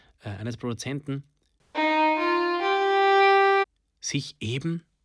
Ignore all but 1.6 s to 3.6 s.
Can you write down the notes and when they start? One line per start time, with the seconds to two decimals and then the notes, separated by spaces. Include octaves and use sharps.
1.75 D#4
2.18 F4
2.61 G4